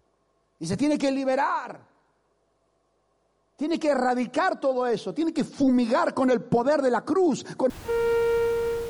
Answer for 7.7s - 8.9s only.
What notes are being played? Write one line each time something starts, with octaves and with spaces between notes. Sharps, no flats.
A#4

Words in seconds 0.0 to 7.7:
y se tiene que liberar. Tiene que erradicar todo eso, tiene que fumigar con el poder de la cruz, con